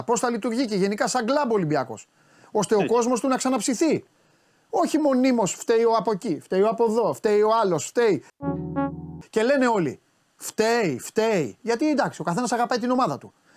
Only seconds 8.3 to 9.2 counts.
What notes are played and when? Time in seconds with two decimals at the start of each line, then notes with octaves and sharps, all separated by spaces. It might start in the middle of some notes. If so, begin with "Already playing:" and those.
8.42 E2 D3 F#3 C#4
8.76 C#4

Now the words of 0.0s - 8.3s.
Πώς θα λειτουργεί και γενικά σαν κλαμπ Ολυμπιακός. ώστε ο κόσμος του να ξαναψηθεί. Όχι μονίμως φταίει ο από εκεί, φταίει ο από εδώ, φταίει ο άλλος, φταίει.